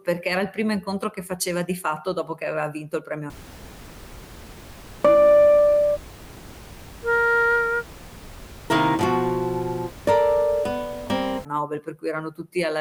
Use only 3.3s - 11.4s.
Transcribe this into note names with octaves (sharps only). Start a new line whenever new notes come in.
D5
A#4
C3 D#3 A#3 E4 A#4
B2 F3 F#4
A4 A#4 D5
B3
G3 A#3 C4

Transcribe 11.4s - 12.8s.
Nobel, per cui erano tutti alla